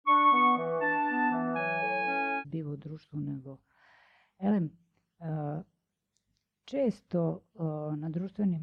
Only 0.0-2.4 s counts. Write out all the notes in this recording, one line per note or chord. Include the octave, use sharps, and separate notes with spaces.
D4 C#6
B3
E3
D4 A5
B3
E3
F#3 G#5
A2
C#4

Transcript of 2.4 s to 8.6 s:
biva u društvu nego... Elem, često na društvenim